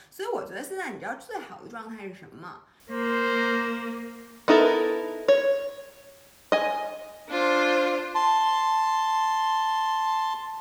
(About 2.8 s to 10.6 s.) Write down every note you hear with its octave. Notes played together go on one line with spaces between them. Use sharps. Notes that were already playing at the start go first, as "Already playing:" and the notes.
A#3 C5
B3 D#4 E4 A4 A#4
C#5
D#5 G#5
D4 F4 C5
A5 C6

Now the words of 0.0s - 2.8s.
所以我觉得现在你知道最好的状态是什么吗？